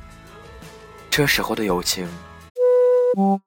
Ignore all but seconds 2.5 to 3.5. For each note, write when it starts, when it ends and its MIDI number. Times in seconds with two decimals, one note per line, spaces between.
2.58 3.12 71
3.16 3.34 55